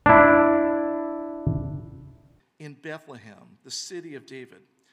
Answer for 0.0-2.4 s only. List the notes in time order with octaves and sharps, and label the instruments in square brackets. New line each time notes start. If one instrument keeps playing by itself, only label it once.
[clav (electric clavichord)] D4 E4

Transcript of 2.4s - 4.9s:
in Bethlehem, the city of David.